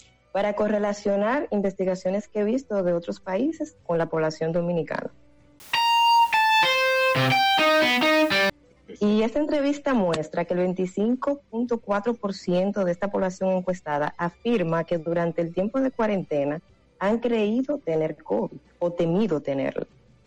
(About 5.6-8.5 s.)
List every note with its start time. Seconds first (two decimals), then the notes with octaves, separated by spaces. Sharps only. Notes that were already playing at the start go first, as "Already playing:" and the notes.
5.75 A#5
6.34 A5
6.63 C5
7.16 C3
7.32 G5
7.59 D#4
7.82 B3
8.02 D#4
8.31 G3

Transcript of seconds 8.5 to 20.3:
Y esta entrevista muestra que el 25.4% de esta población encuestada afirma que durante el tiempo de cuarentena han creído tener COVID o temido tenerlo.